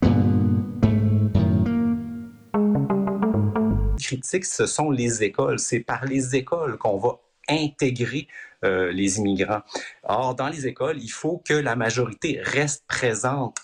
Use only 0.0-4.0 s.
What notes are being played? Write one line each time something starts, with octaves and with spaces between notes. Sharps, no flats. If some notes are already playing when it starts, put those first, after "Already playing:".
G2 A#2 D3 B3
G#2 A3
F#2 A2 D#3
A#3
G#3
C#3
G3
G3
A3
G#2
A3
G1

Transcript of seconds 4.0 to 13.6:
critique, ce sont les écoles. C'est par les écoles qu'on va intégrer euh, les immigrants. Or, dans les écoles, il faut que la majorité reste présente